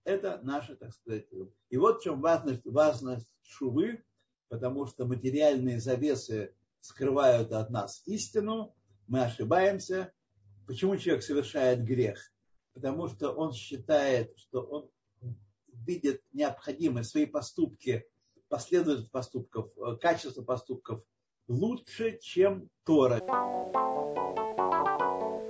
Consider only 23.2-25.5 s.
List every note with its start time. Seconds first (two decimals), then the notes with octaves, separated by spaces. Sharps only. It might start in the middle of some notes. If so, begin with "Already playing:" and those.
Already playing: F#3
23.28 C4
23.33 G2 B3
23.53 F#3
23.74 A3 C4
23.96 D3
24.16 F#2 B4
24.37 A3 A4
24.58 F#2 F#4
24.72 E4
24.79 D3
24.86 G4
25.00 F#2 B4
25.21 A3